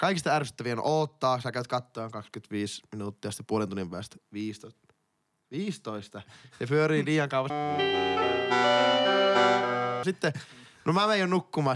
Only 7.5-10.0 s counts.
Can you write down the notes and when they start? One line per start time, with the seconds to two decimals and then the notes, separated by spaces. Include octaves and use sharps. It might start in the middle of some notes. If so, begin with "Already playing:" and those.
Already playing: D3
7.64 F#2
7.78 G4
7.92 F#2
8.15 A4
8.21 B2 G4
8.49 B2
8.63 D5
8.77 C4
9.05 G3
9.34 B2
9.62 B2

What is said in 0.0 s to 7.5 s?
Kaikista ärsyttäviä on odottaa, sä käyt kattoon 25 minuuttia, sitten puolen tunnin päästä 15. 15. Se pyörii liian kauan.